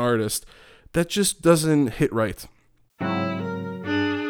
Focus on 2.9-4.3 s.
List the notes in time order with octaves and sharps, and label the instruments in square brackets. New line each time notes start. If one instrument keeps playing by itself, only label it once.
[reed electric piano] G#2 C#3 C4 [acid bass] F#3 [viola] E4
[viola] A#4
[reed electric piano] G2 [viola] D4 G#4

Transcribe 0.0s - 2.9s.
artist that just doesn't hit right.